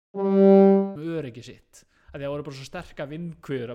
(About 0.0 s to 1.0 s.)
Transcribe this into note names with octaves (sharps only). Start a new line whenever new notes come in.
G3